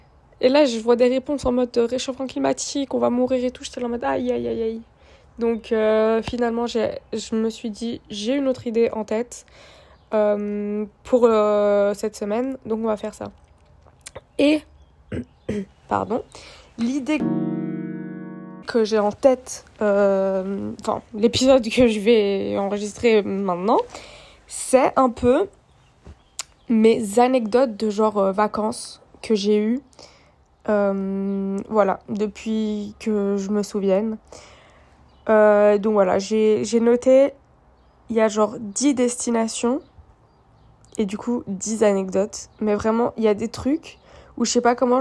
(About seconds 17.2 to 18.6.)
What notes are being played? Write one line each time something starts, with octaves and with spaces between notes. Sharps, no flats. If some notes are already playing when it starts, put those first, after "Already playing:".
Already playing: D#3 F#3 A#3 E4